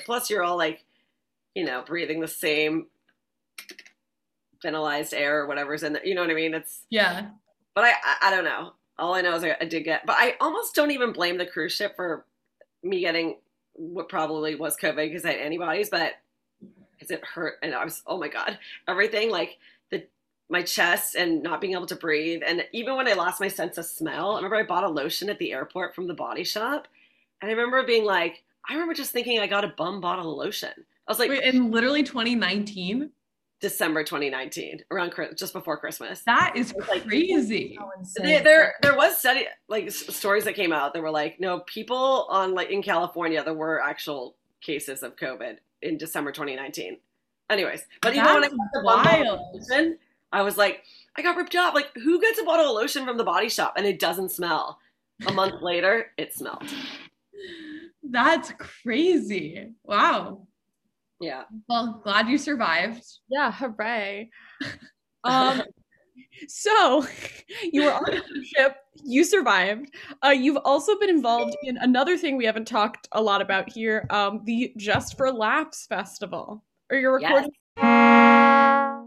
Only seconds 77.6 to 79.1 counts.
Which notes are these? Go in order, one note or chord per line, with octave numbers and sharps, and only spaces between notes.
A#3 C#4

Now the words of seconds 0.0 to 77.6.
Plus, you're all like, you know, breathing the same ventilized air or whatever's in there. You know what I mean? It's Yeah. but I, I, I don't know. All I know is I, I did get, but I almost don't even blame the cruise ship for me getting what probably was COVID because I had antibodies, but because it hurt and I was, oh my God, everything like my chest and not being able to breathe. And even when I lost my sense of smell, I remember I bought a lotion at the airport from the body shop. And I remember being like, I remember just thinking I got a bum bottle of lotion. I was like, Wait, in literally 2019. December 2019, around just before Christmas. That is crazy. Like, there, there was study like stories that came out that were like, no, people on like in California, there were actual cases of COVID in December 2019. Anyways, but even when I got the wild. lotion, I was like, I got ripped off. Like, who gets a bottle of lotion from the body shop and it doesn't smell? A month later, it smelled. That's crazy. Wow. Yeah. Well, glad you survived. Yeah, hooray. Um so you were on a ship, you survived. Uh, you've also been involved in another thing we haven't talked a lot about here, um, the Just for Laughs Festival. Or you're recording yes.